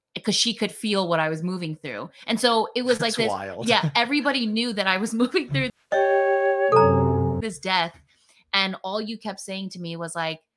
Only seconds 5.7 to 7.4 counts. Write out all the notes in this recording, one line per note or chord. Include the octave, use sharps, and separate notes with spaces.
G4 C#5 D#5 G5
F#2 C3 A4 G#5 A#5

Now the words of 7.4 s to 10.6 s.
this death. And all you kept saying to me was like,